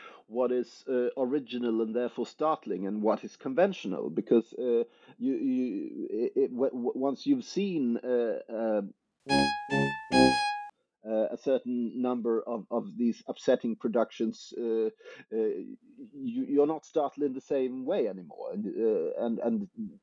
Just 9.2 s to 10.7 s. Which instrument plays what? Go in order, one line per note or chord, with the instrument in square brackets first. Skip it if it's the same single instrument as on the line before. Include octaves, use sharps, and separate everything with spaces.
[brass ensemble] C#2 C#3 [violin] G#5
[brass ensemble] C#2 C#3 [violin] A5
[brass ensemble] C2 C3 [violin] G#5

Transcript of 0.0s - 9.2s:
what is uh, original and therefore startling and what is conventional, because uh, you you it, it, once you've seen uh, uh, uh,